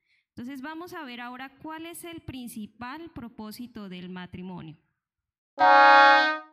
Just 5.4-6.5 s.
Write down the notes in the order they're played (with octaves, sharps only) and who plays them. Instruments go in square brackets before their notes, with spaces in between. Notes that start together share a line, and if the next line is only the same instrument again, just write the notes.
[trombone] C#4 [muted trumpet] D#4 [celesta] F#5 A#5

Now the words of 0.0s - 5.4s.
Entonces vamos a ver ahora cuál es el principal propósito del matrimonio.